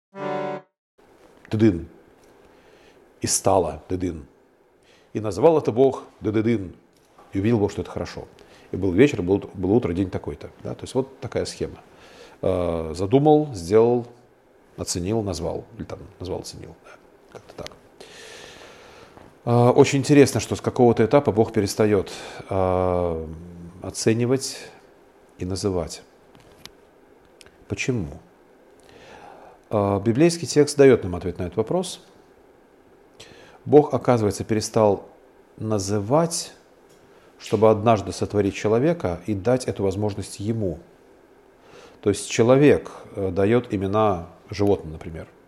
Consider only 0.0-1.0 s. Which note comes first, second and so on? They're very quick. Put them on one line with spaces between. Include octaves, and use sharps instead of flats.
G3 D3 F#3